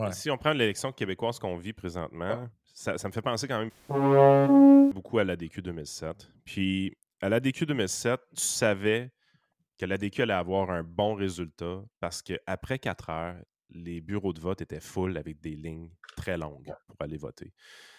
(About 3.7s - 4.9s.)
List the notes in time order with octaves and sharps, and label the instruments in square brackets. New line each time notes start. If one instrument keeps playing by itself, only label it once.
[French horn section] C#3
C#4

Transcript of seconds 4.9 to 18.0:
beaucoup à l'ADQ 2007. Puis, à l'ADQ 2007, tu savais que l'ADQ allait avoir un bon résultat parce qu'après quatre heures, les bureaux de vote étaient full avec des lignes très longues pour aller voter.